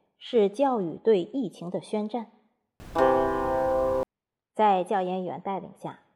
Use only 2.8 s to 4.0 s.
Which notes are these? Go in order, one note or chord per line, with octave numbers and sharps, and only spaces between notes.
C3 E3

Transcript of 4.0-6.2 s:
在教研员带领下，